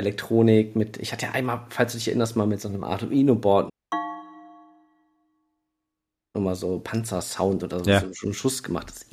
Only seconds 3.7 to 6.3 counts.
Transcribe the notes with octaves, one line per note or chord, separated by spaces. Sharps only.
D#4 F5 C#6